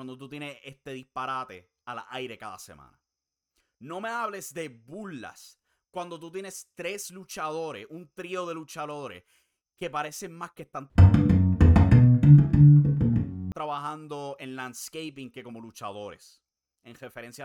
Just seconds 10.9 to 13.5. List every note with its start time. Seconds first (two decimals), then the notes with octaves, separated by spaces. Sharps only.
10.98 F#2
11.14 G2
11.29 F#2
11.61 E2
11.76 F#2
11.91 B2
12.23 D3
12.38 E3
12.53 D3
12.85 C#3
13.01 A#2
13.16 F#2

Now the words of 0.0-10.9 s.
Cuando tú tienes este disparate al aire cada semana. No me hables de burlas cuando tú tienes tres luchadores, un trío de luchadores que parecen más que están